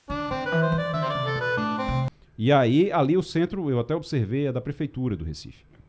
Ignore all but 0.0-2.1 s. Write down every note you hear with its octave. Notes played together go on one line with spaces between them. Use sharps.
D3 D4
D3 C4
B4
E3
C5
E3
D5
D3 E5
C5
C3 D5
A4
B2
B4
A2 D4
C4
C3